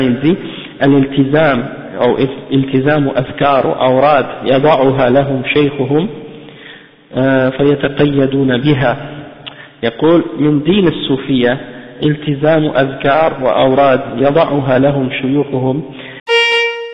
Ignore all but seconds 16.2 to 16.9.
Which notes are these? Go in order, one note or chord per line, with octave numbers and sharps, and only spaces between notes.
A#4